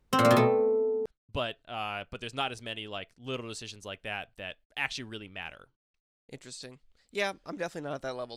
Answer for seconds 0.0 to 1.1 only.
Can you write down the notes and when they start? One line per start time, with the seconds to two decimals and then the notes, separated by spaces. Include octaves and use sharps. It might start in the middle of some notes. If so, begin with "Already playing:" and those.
0.13 C4
0.19 A#2
0.25 A#3
0.31 B2
0.37 A3